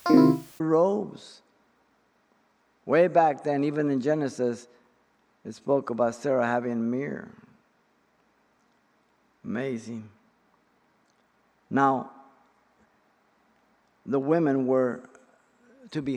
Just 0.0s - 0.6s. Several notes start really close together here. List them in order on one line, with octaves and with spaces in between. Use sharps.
F4 D#3 C3 E4